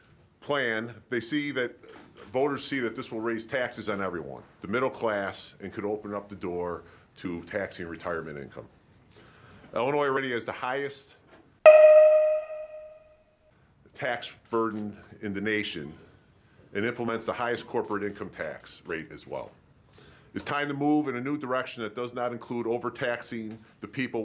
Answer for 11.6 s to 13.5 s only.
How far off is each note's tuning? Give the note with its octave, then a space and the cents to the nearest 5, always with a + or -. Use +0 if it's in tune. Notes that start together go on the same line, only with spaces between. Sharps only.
D#5 -15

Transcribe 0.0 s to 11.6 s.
plan, they see that voters see that this will raise taxes on everyone, the middle class, and could open up the door to taxing retirement income. Illinois already has the highest